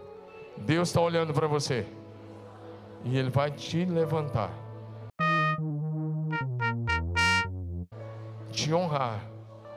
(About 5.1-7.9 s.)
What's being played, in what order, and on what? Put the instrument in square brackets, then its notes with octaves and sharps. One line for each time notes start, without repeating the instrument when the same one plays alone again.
[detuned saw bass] E3 [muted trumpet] D#5
[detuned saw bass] D#3
D#3
D3
D#3
[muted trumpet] A#4
[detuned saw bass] C3
B2
[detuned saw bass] A#2 [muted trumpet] A#4
[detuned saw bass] E2 [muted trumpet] A#4
[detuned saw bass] F2
[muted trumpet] A#4
[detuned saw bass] F#2
F#2
F2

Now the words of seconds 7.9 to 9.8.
te honrar